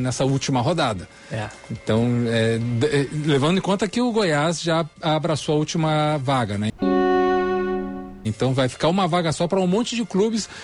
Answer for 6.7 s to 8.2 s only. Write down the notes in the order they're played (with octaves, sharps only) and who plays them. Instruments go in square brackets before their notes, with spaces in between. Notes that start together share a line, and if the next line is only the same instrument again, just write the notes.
[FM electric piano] G3 C#4 [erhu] F#4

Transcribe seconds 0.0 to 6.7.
nessa última rodada. É. Então, é, é, levando em conta que o Goiás já abraçou a última vaga, né?